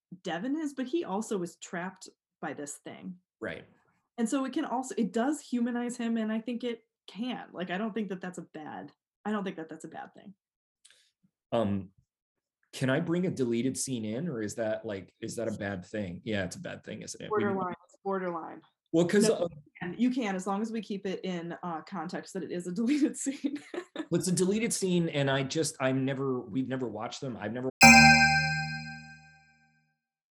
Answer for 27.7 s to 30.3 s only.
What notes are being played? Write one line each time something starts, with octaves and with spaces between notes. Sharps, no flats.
D#2 G5 C7 D#7 E7